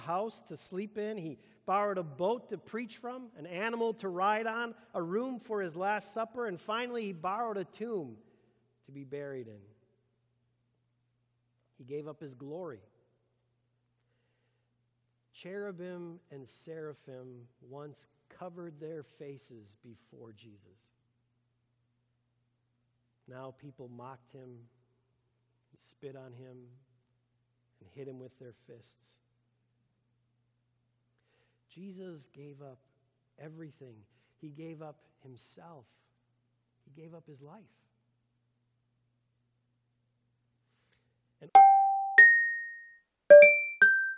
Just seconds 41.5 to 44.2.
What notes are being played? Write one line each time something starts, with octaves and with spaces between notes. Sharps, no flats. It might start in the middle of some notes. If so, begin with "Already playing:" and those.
G5
A#6
D5
D7
G6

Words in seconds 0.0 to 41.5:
house to sleep in. He borrowed a boat to preach from, an animal to ride on, a room for his last supper, and finally, he borrowed a tomb to be buried in. He gave up his glory. Cherubim and seraphim once covered their faces before Jesus. Now people mocked him, spit on him, and hit him with their fists. Jesus gave up everything. He gave up himself, he gave up his life. And